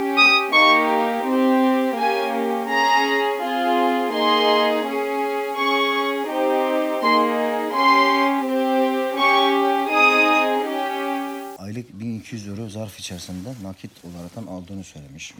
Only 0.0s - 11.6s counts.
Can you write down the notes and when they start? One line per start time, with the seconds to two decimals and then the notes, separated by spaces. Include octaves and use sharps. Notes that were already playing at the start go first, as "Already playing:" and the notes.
Already playing: C#4 G4
0.18 D#6
0.53 A#3 D#4 G4 C#6
1.26 C4 G4
1.97 A#3 C#4 G4 G#5
2.70 C#4 G#4 A#5
3.41 C4 F4 G#4
4.14 A#3 D#4 G#4 C6
4.86 C#4 G#4
5.58 C#4 G#4 C#6
6.30 C4 D#4 G4
7.03 A#3 D#4 G#4 C6
7.75 C#4 G4 C6
8.47 C4 G4
9.18 C#4 G4 C#6
9.90 C4 D#4 G#4 D#6
10.63 C#4 G4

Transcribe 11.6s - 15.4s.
aylık 1200 euro zarf içerisinde nakit olaraktan aldığını söylemiş.